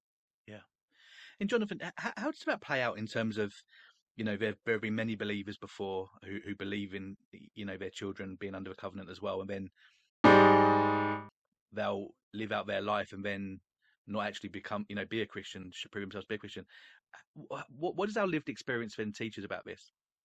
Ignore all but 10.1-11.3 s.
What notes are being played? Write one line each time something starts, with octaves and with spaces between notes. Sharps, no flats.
G#2 G3 G#3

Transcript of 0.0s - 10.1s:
Yeah. And jonathan how, how does that play out in terms of you know there, there have been many believers before who, who believe in you know their children being under a covenant as well and then